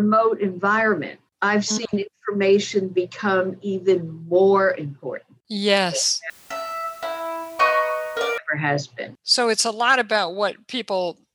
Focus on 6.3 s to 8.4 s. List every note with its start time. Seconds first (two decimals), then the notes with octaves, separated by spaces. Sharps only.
6.50 E5
7.03 E4
7.59 B4 D#5 A#5 C#6
8.17 A#4 D5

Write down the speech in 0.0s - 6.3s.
remote environment, I've mm. seen information become even more important. Yes.